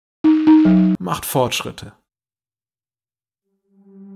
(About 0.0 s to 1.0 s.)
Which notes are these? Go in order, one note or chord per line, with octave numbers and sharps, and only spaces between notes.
D#4
D#4
F#3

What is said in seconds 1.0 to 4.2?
macht Fortschritte.